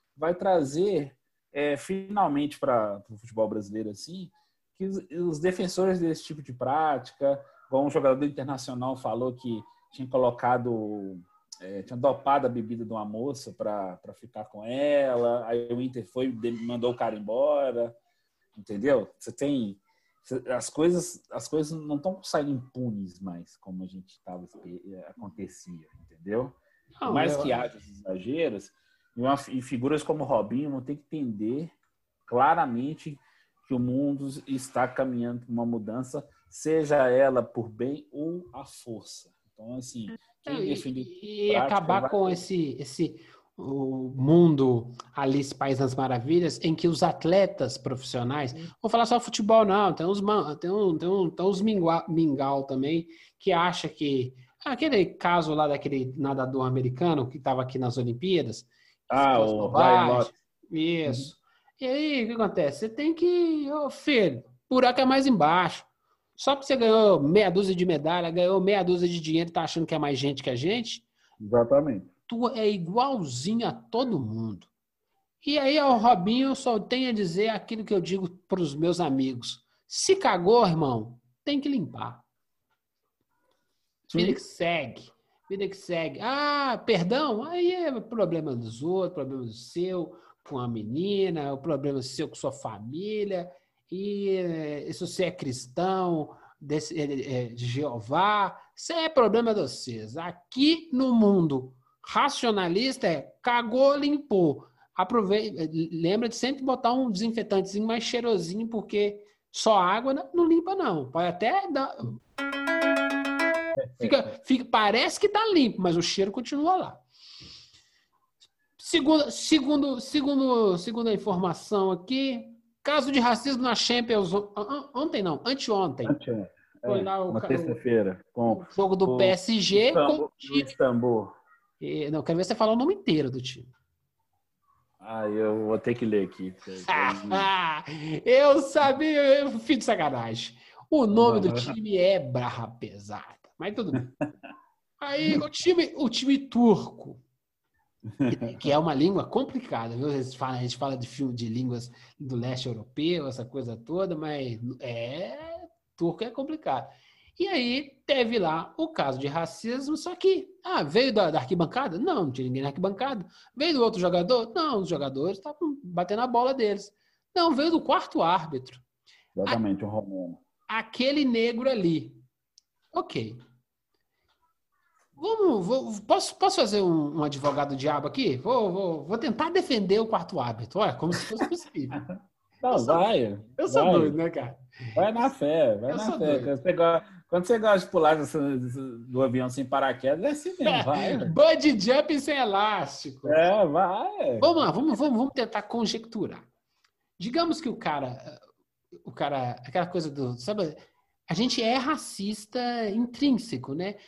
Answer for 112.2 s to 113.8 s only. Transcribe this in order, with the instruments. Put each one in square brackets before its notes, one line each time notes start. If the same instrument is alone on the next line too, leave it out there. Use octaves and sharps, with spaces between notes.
[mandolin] C#4
C#4
E4
C#4
C#4
C#4
C#4
E4
E4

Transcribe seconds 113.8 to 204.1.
Fica, fica, parece que tá limpo, mas o cheiro continua lá. Segundo, segundo, segundo, segundo a informação aqui, caso de racismo na Champions on- on- ontem não, anteontem. Antes, Foi é, lá o terça-feira, com O jogo do o PSG com o Istambul, time. Istambul. Eh, Não, quero ver você falar o nome inteiro do time. Ah, eu vou ter que ler aqui. Eu sabia, eu fui de sacanagem. O nome do Uhum. time é Barra Pesada, mas tudo bem. Aí o time, o time turco, que- é uma língua complicada, viu? Eles falam- a gente fala de filme de línguas do leste europeu, essa coisa toda, mas é turco é complicado. E aí teve lá o caso de racismo, só que ah, veio da, da arquibancada? Não, não tinha ninguém na arquibancada. Veio do outro jogador? Não, os jogadores estavam batendo a bola deles. Não, veio do quarto árbitro. Exatamente, um romano. Aquele negro ali. Ok. Vamos, vou- posso, posso fazer um, um advogado diabo aqui? Vou, vou, vou tentar defender o quarto árbitro. Olha, como se fosse possível. Não, sou- vai. Eu sou vai, doido, né, cara? Vai na fé, vai Eu na fé. doido. Quando você, go- quando você gosta de pular do avião sem paraquedas, é assim mesmo, vai. Bud jump sem elástico. É, vai. Vamos lá, vamos, vamos, vamos tentar conjecturar. Digamos que o cara, o cara, aquela coisa do, sabe, a gente é racista intrínseco, né?